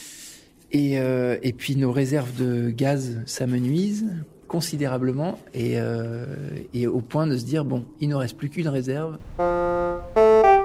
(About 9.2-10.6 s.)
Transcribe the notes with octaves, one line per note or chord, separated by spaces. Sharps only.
F3
A3
G4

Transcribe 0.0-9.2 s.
Et, euh, et puis nos réserves de gaz s'amenuisent considérablement et, euh, et au point de se dire bon, il ne reste plus qu'une réserve.